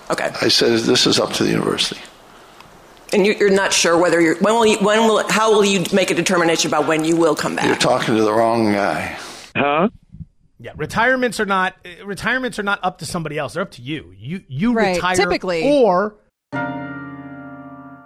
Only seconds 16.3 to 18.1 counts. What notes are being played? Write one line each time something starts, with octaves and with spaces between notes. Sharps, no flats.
F2 C#3 D4 A#4 F5